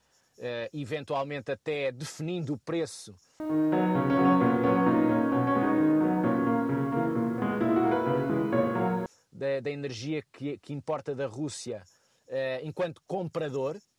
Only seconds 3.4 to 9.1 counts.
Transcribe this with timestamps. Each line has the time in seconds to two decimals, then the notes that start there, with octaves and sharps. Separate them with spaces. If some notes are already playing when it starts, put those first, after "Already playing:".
Already playing: D#4
3.49 D#3
3.72 F#3 B3
3.95 C#3 C#4
4.10 C#4
4.17 F#3 B3
4.25 C#4
4.40 A#2 B3
4.63 F#3 B3 C#4
4.86 A#2 D#4
5.09 A#3 C#4
5.32 B2 C#4
5.47 C#4
5.55 G#3 B3
5.63 D#4
5.78 D#3
6.00 F#3 B3
6.23 A#2 C#4
6.47 A#3
6.69 C#3
6.92 E3 A#3
7.15 A#2
7.38 G#3 B3
7.61 A#2 E4
7.76 F#4
7.84 A#3
7.91 B4
8.07 C#3
8.29 E3 G#3
8.52 A#2 C#5
8.75 F#3 A#3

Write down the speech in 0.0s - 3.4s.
uh, eventualmente até definindo o preço